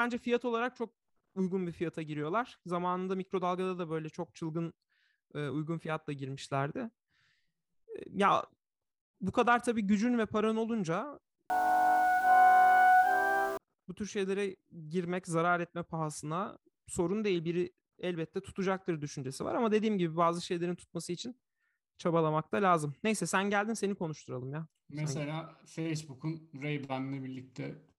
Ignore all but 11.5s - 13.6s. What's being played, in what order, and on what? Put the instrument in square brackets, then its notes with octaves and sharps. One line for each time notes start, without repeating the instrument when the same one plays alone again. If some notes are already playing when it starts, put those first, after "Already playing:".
Already playing: [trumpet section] A3 C4 D#4 F#5
G3 C4 F4 F#5
G3 C4 E4 G4 G5